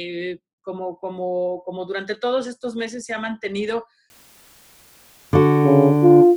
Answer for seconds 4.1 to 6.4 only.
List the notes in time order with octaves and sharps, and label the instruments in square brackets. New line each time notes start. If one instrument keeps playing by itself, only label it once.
[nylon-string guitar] D3 F#4
[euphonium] C#3
F4